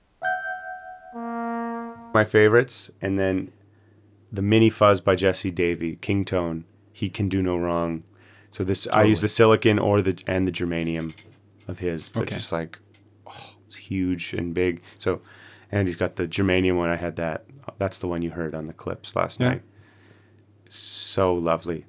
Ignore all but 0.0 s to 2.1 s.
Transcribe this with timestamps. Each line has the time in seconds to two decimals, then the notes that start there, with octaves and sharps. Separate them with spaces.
0.22 E5 F#5 G6
1.15 A#3